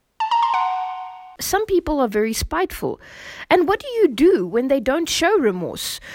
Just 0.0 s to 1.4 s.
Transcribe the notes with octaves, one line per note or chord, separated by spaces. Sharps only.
A5
A#5
C6
F#5